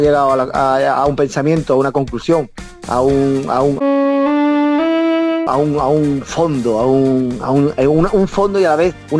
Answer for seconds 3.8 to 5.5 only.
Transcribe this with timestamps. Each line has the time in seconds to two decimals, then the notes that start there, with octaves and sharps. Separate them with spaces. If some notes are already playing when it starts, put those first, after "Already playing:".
Already playing: C#4
4.26 D4
4.78 E4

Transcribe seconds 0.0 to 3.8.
llegado a, la- a- a un pensamiento, a una conclusión, a un, a un,